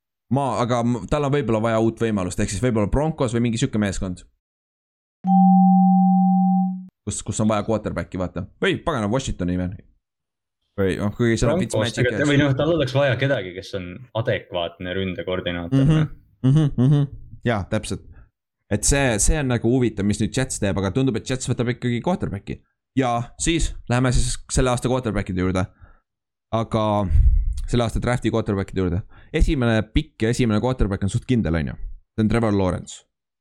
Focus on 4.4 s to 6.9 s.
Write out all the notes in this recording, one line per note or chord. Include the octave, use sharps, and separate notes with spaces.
F#3 G5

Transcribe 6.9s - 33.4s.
kus, kus on vaja quarterback'i vaata või pagana Washingtoni või. või noh, kuigi seal on ikka. või noh, tal oleks vaja kedagi, kes on adekvaatne ründekoordinaator mm. -hmm, mm -hmm, mm -hmm. ja täpselt, et see, see on nagu huvitav, mis nüüd Jets teeb, aga tundub, et Jets võtab ikkagi quarterback'i. ja siis läheme siis selle aasta quarterback'ide juurde. aga selle aasta draft'i quarterback'ide juurde, esimene pikk ja esimene quarterback on suht kindel, on ju see on Trevor Lawrence.